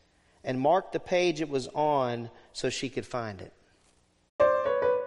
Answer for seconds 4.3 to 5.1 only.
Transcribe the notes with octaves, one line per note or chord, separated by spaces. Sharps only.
C5 D5
B4 C#5
B4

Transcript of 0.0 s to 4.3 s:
and mark the page it was on so she could find it.